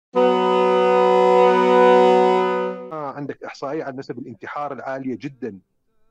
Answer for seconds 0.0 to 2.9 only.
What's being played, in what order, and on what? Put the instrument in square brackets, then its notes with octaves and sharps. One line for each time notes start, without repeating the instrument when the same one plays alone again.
[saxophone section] F#3 B3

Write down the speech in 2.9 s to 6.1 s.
عندك إحصائية عن نسب الانتحار العالية جدا.